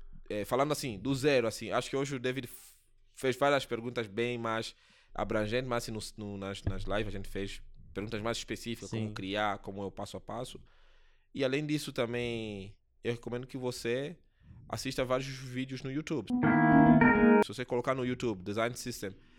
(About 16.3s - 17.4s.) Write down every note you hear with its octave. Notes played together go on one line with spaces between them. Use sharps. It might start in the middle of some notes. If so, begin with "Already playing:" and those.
Already playing: B3
D#3 A#3 E4
C#4
B3
G#3 B3 D#4 A#4
A#3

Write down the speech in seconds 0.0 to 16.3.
É, falando assim, do zero, assim, acho que hoje o David fez várias perguntas bem mais abrangentes, mas assim, no- nas, nas lives a gente fez perguntas mais específicas, Sim. como criar, como é o passo a passo. E além disso também, eu recomendo que você assista vários vídeos no YouTube.